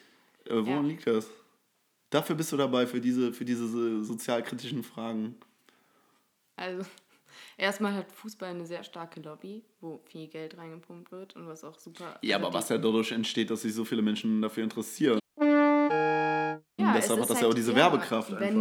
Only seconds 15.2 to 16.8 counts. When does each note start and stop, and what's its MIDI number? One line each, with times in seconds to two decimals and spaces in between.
15.39 15.87 62
15.89 16.51 51
15.89 16.51 70
15.89 16.51 80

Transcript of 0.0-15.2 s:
Äh, woran Ja. liegt das? Dafür bist du dabei, für diese, für diese so- sozialkritischen Fragen. Also, erstmal hat Fußball eine sehr starke Lobby, wo viel Geld reingepumpt wird und was auch super. Ja, also aber die- was ja dadurch entsteht, dass sich so viele Menschen dafür interessieren.